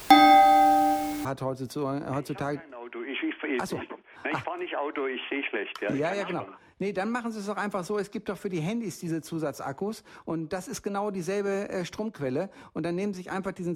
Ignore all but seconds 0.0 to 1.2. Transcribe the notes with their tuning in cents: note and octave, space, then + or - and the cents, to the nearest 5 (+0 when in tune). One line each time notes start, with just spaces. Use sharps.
D4 +25 G5 -5